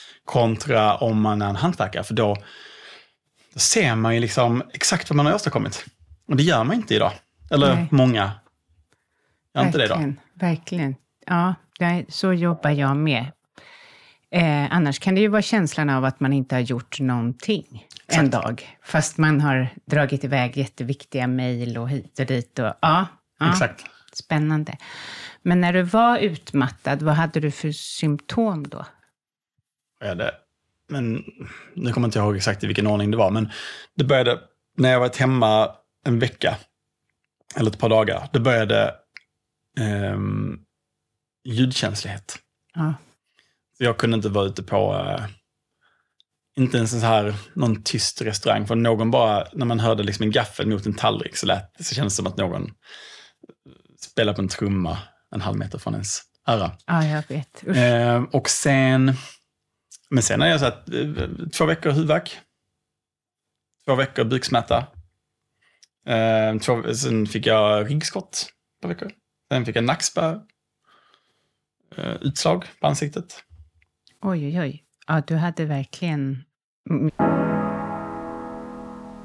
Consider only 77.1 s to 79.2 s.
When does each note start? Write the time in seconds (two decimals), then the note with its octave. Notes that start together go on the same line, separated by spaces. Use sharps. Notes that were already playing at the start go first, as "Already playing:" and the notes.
77.19 E2 G#2 E3 G#3 C#4